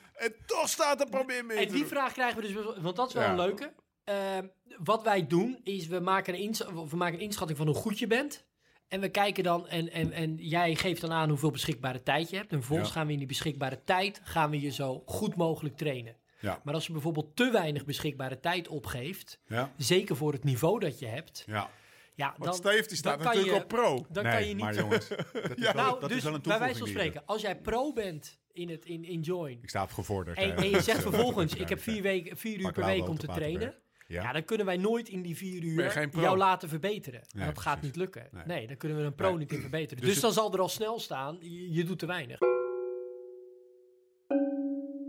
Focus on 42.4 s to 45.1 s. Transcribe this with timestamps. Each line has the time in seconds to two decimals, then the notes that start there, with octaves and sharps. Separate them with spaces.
42.42 F#4 G4 B4 G#5
44.31 C#4 D4 C#5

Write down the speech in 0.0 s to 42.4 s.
En toch staat er probeer meer En te die doen. vraag krijgen we dus, want dat is wel Ja. een leuke. Eh, wat wij doen is we maken, een we maken een inschatting van hoe goed je bent. En we kijken dan, en, en, en jij geeft dan aan hoeveel beschikbare tijd je hebt. En vervolgens Ja. gaan we in die beschikbare tijd, gaan we je zo goed mogelijk trainen. Ja. Maar als je bijvoorbeeld te weinig beschikbare tijd opgeeft, Ja. zeker voor het niveau dat je hebt, Ja. ja, dan, Want Steve die staat natuurlijk je, op pro. Dan nee, kan je niet... maar jongens, dat is, wel, nou, dat dus is wel een bij wijze van spreken, als jij pro bent in, het, in, in Join, Ik sta op gevorderd. en, en je zegt vervolgens, ik heb vier, weken, vier uur per week om te trainen. Ja. Ja. dan kunnen wij nooit in die vier uur jou laten verbeteren. Nee, dat gaat niet lukken. Nee. Nee. dan kunnen we een pro Nee. niet in verbeteren. Dus Dus, het- dan zal er al snel staan, je, je doet te weinig.